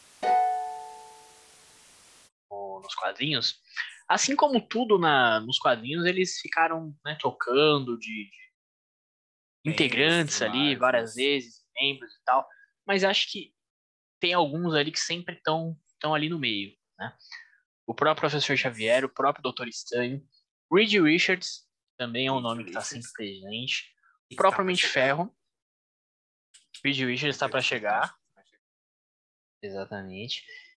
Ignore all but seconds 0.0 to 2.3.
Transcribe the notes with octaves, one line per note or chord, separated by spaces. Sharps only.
A4 B4 D#5 F#5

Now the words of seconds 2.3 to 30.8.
no, nos quadrinhos. Assim como tudo na, nos quadrinhos, eles ficaram né, trocando de, de integrantes ali várias vezes, membros e tal. Mas acho que tem alguns ali que sempre estão ali no meio. Né? O próprio Professor Xavier, o próprio Doutor Estranho, Reed Richards também é um Reed nome que está sempre presente. O próprio Mente Ferro. Reed Richards está para chegar. Exatamente.